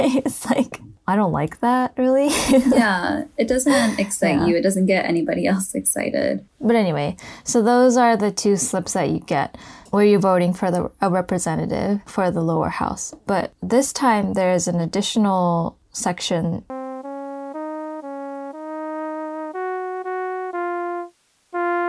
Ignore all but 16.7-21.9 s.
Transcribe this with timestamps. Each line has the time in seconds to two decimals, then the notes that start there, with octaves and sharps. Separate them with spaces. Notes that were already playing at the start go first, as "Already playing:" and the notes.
Already playing: C4
17.04 C#4
17.54 D#4
18.03 C#4
18.53 D#4
19.54 F#4
20.04 F#4
20.53 F4
21.54 F4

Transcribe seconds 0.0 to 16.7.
it's like I don't like that really. yeah, it doesn't excite yeah. you. It doesn't get anybody else excited. But anyway, so those are the two slips that you get where you're voting for the, a representative for the lower house. But this time there is an additional section.